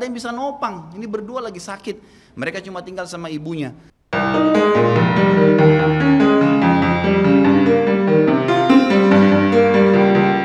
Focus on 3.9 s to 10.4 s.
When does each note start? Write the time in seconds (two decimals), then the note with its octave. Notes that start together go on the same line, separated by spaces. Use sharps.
4.13 C2
4.34 D#4
4.54 G#3
4.75 A#2
4.96 F1
5.16 G3
5.37 D#3
5.58 D#2
5.79 D#2
6.00 C#4
6.20 G#3
6.41 C#3
6.62 F2
6.82 F2
7.04 G3
7.24 C#3
7.44 G2
7.66 A#3
7.87 G3
8.07 D#3
8.27 C3
8.48 F4
8.70 C4
8.90 G3
9.11 G2
9.31 G2
9.52 A#3
9.74 G3
9.93 C#2
10.15 C#2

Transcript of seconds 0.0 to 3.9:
ada yang bisa nopang. Ini berdua lagi sakit. Mereka cuma tinggal sama ibunya.